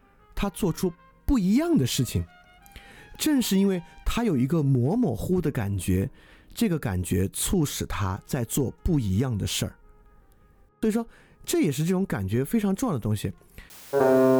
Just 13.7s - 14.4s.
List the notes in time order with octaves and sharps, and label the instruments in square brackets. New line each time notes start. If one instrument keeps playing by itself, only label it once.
[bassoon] C#3
C3